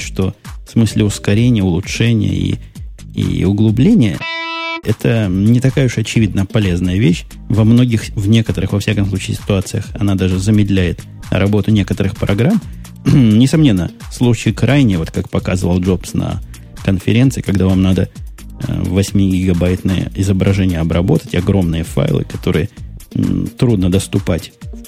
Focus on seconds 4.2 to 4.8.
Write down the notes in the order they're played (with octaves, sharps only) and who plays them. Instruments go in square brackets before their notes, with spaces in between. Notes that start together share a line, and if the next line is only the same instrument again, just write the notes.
[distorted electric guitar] E4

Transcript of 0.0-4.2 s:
что в смысле ускорения, улучшения и и углубление–